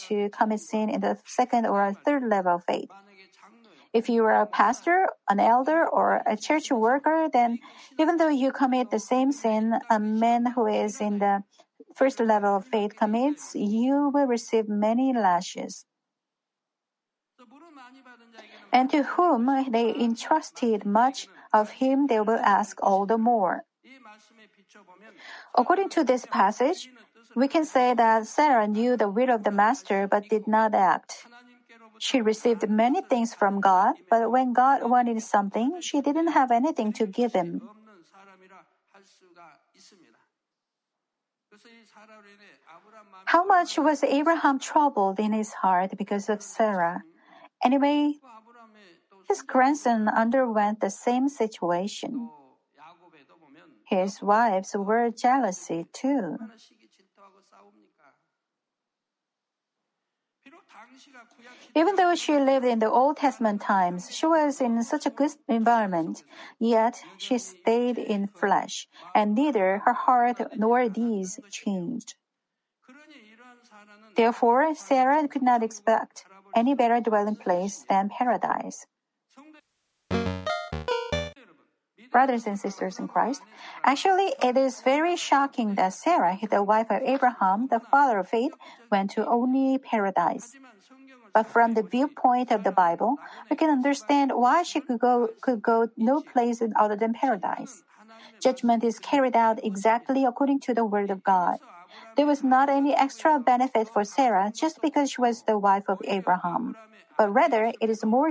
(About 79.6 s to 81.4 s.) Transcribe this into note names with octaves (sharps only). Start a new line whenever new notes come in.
F#2 F#3 A#3
F#2
D#5 F5
D#2
A#4 B4
E2 D5 D6